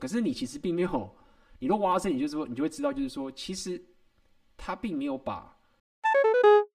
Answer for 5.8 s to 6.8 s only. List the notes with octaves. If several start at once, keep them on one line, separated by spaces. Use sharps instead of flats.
A5
C#5
A4
B4
G#4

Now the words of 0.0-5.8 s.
可是你其实并没有，你若挖深，你就说，你就会知道，就是说，其实他并没有把